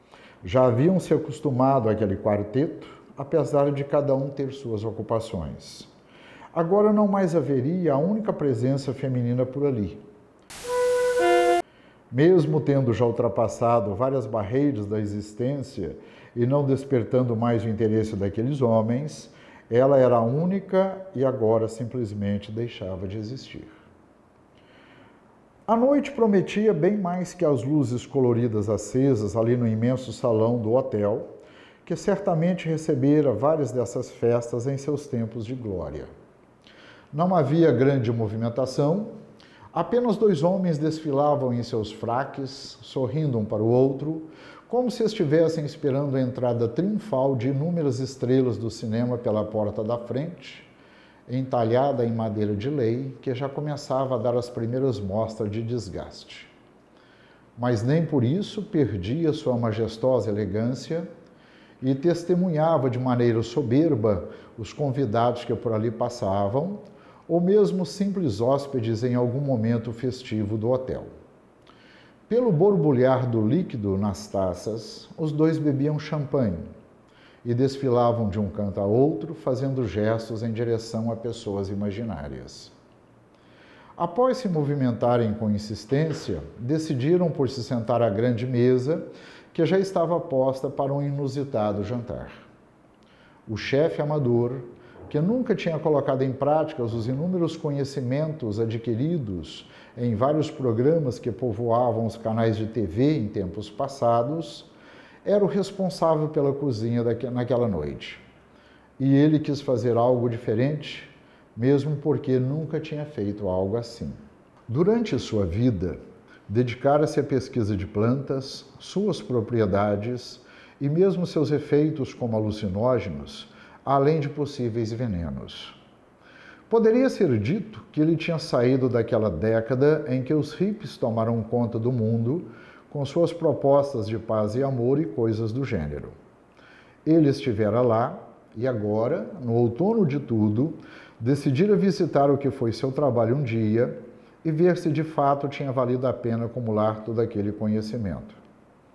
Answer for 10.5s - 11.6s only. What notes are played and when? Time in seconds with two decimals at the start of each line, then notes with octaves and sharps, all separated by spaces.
10.64 B4
11.20 F4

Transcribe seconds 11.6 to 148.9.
Mesmo tendo já ultrapassado várias barreiras da existência e não despertando mais o interesse daqueles homens, ela era a única e agora simplesmente deixava de existir. A noite prometia bem mais que as luzes coloridas acesas ali no imenso salão do hotel, que certamente recebera várias dessas festas em seus tempos de glória. Não havia grande movimentação, apenas dois homens desfilavam em seus fraques, sorrindo um para o outro, como se estivessem esperando a entrada triunfal de inúmeras estrelas do cinema pela porta da frente entalhada em madeira de lei, que já começava a dar as primeiras mostras de desgaste. Mas nem por isso perdia sua majestosa elegância e testemunhava de maneira soberba os convidados que por ali passavam, ou mesmo simples hóspedes em algum momento festivo do hotel. Pelo borbulhar do líquido nas taças, os dois bebiam champanhe, e desfilavam de um canto a outro, fazendo gestos em direção a pessoas imaginárias. Após se movimentarem com insistência, decidiram por se sentar à grande mesa, que já estava posta para um inusitado jantar. O chefe amador, que nunca tinha colocado em prática os inúmeros conhecimentos adquiridos em vários programas que povoavam os canais de TV em tempos passados, era o responsável pela cozinha naquela noite. E ele quis fazer algo diferente, mesmo porque nunca tinha feito algo assim. Durante sua vida, dedicara-se à pesquisa de plantas, suas propriedades e mesmo seus efeitos como alucinógenos, além de possíveis venenos. Poderia ser dito que ele tinha saído daquela década em que os hippies tomaram conta do mundo com suas propostas de paz e amor e coisas do gênero. Ele estivera lá e agora, no outono de tudo, decidira visitar o que foi seu trabalho um dia e ver se de fato tinha valido a pena acumular todo aquele conhecimento.